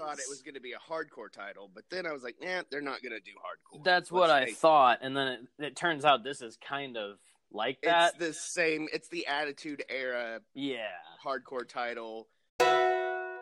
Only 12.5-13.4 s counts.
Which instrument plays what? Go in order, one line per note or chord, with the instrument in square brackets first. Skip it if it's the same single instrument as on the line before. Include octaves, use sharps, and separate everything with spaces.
[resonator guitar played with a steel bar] F#4 B4 E5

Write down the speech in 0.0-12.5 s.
thought it was going to be a hardcore title, but then I was like, nah, they're not going to do hardcore. That's Let's what I thought, and then it, it turns out this is kind of like that. It's the same. It's the Attitude Era yeah, hardcore title